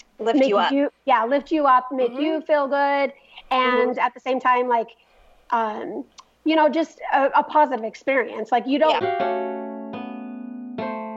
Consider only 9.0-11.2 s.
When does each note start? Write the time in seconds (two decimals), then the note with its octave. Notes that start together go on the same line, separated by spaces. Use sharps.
9.01 F#4 G4 F5 F#5
9.20 A3 C#4 F#5
9.93 B3
10.78 A3 C5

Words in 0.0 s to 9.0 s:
Lift make you up. yeah lift you up make Mm-hmm. you feel good and at the same time like um you know just a, a positive experience like you don't Yeah.